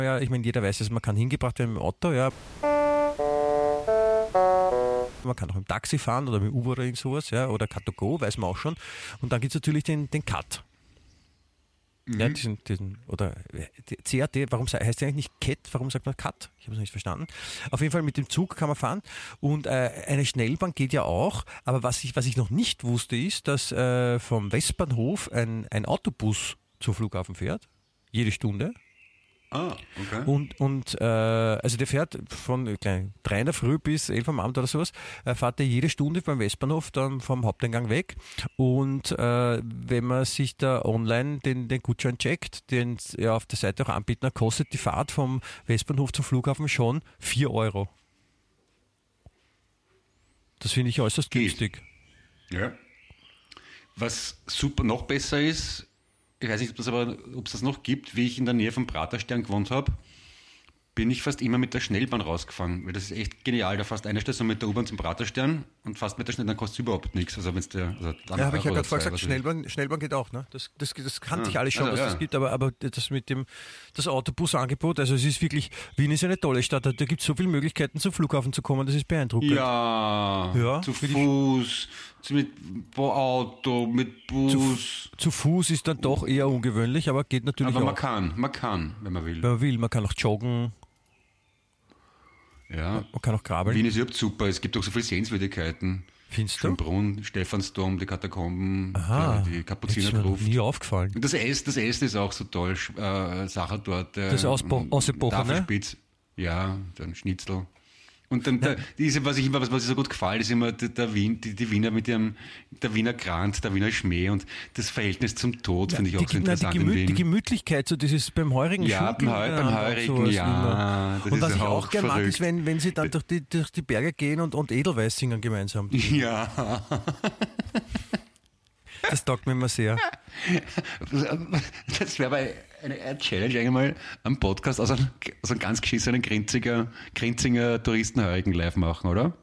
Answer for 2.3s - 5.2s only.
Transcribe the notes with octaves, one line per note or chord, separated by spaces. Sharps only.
D4
D3
A3
F#3
B2